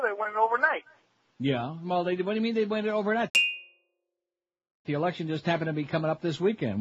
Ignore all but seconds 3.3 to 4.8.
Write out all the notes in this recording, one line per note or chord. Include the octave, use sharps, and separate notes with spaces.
D#7 F7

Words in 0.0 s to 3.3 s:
They went overnight. Yeah. Well, they, what do you mean they went overnight?